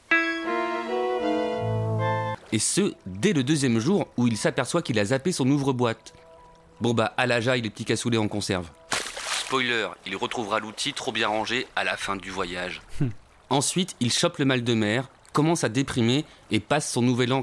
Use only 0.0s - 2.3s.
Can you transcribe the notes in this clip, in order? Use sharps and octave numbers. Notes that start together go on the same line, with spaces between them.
E4 C#6 G#6
A#3 F4 A#4 E5
F#4 B4
A3 D#4 F5
A1
C5 A5